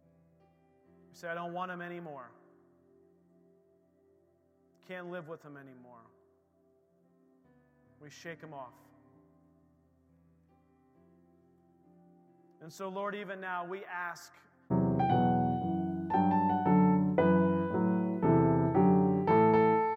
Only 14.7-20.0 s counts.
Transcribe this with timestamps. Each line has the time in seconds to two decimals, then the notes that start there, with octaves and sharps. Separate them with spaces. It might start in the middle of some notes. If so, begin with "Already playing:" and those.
Already playing: E2 C3 F#3
14.99 G5
15.09 E2 B2 F#3 F#5
15.61 F#2 E3
16.10 A5
16.14 G2 F#3 G5
16.31 A5
16.49 F#5
16.66 F#2 D3 F#3 A4
17.18 F#2 E3 B4
17.70 A2 F#3
18.22 E2 C3 E3 A4
18.74 F#2 D3 F#3 G4
19.27 A2 E3 A4
19.53 A4